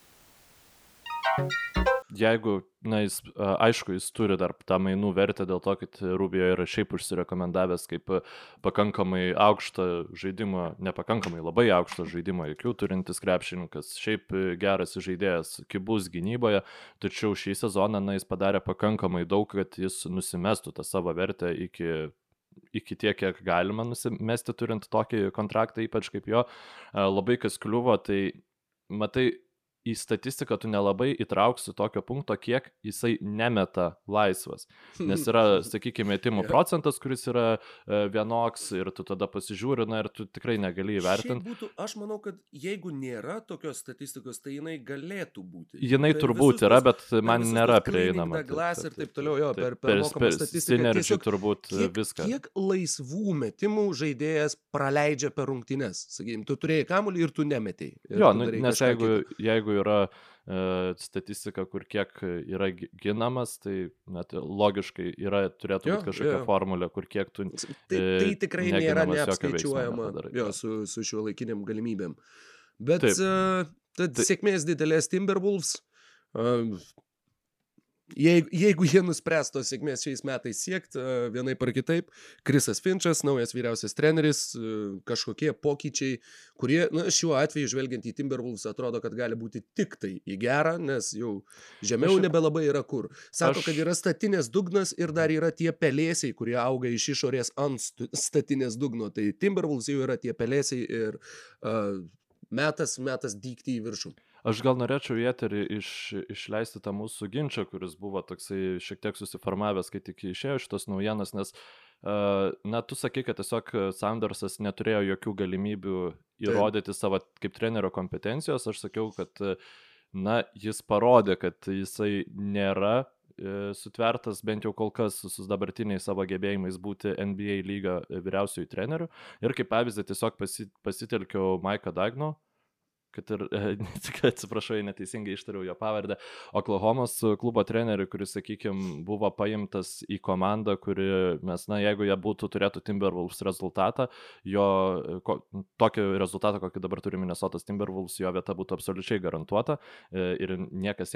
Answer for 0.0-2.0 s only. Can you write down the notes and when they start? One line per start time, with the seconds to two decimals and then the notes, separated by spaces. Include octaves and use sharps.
1.06 A#5 D#6
1.23 E5 F#5 G5 A#5 C6 C#6
1.38 C#3 F#3
1.50 F6 A#6 B6 D7
1.74 A#1 F#3 D#4 F6 A6 B6
1.86 B4 C5 G5 E6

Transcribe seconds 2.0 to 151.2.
jeigu, na, jis, aišku, jis turi dar tą mainų vertę dėl to, kad Rubio yra šiaip užsirekomendavęs kaip pakankamai aukštą žaidimą, nepakankamai labai aukštą žaidimą, jokių turintis krepšininkas, šiaip geras žaidėjas, kibus gynyboje, tačiau šį sezoną sezoną, na, jis padarė pakankamai daug, kad jis nusimestų tą savo vertę iki iki tiek, kiek galima nusimesti turint tokį kontraktą, ypač kaip jo, labai kas kliuvo, tai matai, į statistiką tu nelabai įtrauksi tokio punkto, kiek jisai nemeta laisvas. Nes yra, sakykime, metimų procentas, kuris yra e, vienoks ir tu tada pasižiūri, na ir tu tikrai negali įvertinti. Būtų, aš manau, kad jeigu nėra tokios statistikos, tai jinai galėtų būti. Jinai per turbūt yra, bet man nėra prieinama. Glas ir taip toliau, jo, per, per, per, per statistiką. Turbūt kiek, viską. Kiek laisvų metimų žaidėjas praleidžia per rungtynes? Sakykime, tu turėjai kamuolį ir tu nemetėjai. Jo, nu, nes jeigu, jeigu yra e, statistika, kur kiek yra ginamas, tai net logiškai yra, turėtų būti kažkokia jo. formulė, kur kiek tu... Tai, tai tikrai nėra neapskaičiuojama jo, su, su šiuo laikiniam galimybėm. Bet Taip. Tad tai... sėkmės didelės Timberwolves. Uh, Jeigu, jeigu jie nuspręs tos sėkmės šiais metais siekti, vienai par kitaip, Krisas Finčas, naujas vyriausias treneris, kažkokie pokyčiai, kurie, na, šiuo atveju, žvelgiant į Timberwolves, atrodo, kad gali būti tik tai į gerą, nes jau žemiau aš, nebelabai yra kur. Sako, aš... kad yra statinės dugnas ir dar yra tie pelėsiai, kurie auga iš išorės ant statinės dugno. Tai Timberwolves jau yra tie pelėsiai ir uh, metas, metas dykti į viršų. Aš gal norėčiau į eterį iš, išleisti tą mūsų ginčą, kuris buvo toksai šiek tiek susiformavęs, kai tik išėjo šitos naujienas, nes, na, tu sakai, kad tiesiog Sandersas neturėjo jokių galimybių įrodyti Taip. savo kaip trenerio kompetencijos. Aš sakiau, kad, na, jis parodė, kad jisai nėra e, sutvertas bent jau kol kas su dabartiniais savo gebėjimais būti NBA lygio vyriausiųjų trenerių. Ir kaip pavyzdį tiesiog pasitelkiau Maiką Dagno, kad ir, atsiprašau, neteisingai ištariau jo pavardę, Oklahomos klubo trenerių, kuris, sakykime, buvo paimtas į komandą, kuri mes, na, jeigu jie būtų turėtų Timberwolves rezultatą, jo, ko, tokį rezultatą, kokį dabar turi Minnesotas Timberwolves, jo vieta būtų absoliučiai garantuota e, ir niekas